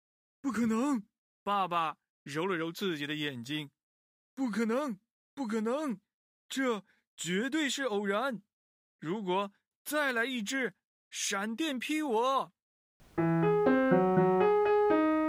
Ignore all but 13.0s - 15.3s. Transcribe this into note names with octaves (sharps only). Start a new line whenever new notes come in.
E3
G#4
C4
F#3
F#3
G#4
G#4
D#4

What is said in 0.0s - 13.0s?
不可能，爸爸。揉了揉自己的眼睛，不可能，不可能，这绝对是偶然。如果再来一只闪电劈我，